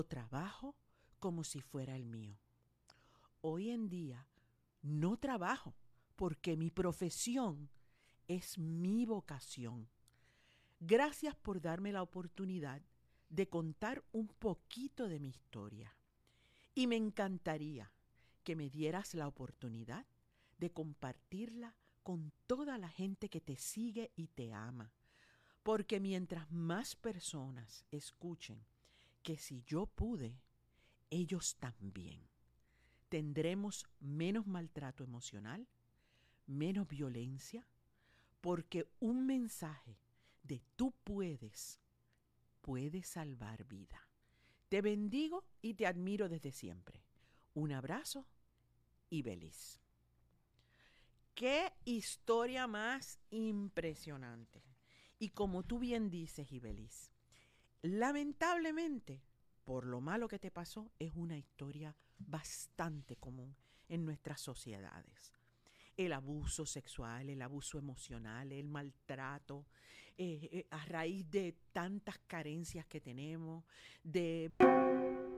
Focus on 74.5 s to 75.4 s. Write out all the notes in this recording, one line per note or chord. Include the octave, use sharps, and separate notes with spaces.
C4 F#4